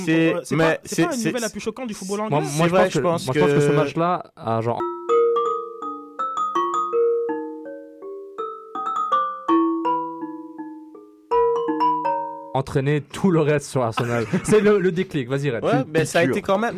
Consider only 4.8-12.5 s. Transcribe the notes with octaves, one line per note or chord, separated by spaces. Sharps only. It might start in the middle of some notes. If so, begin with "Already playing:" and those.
Already playing: F4 E6
A#4 D#6
D6
A4 D#6
D4 D#6
C5 E6
D#6
F4 C#6
D#6
A#4
D#4
C#5
G4
A4 E6
C#4 D#6
E6
D#6
C5 D6
E4 C#6
B4 B5
D#4
D#4
G#4
A#4 B5
C6
D#4
B5
C#5 A#5